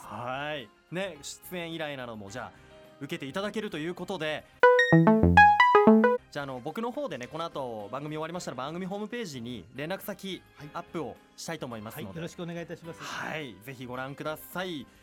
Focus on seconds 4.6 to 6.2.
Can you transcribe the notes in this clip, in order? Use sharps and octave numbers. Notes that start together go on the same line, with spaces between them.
B4
A#6
E3
A3
F2
G#5
B5
G#4
A3
B4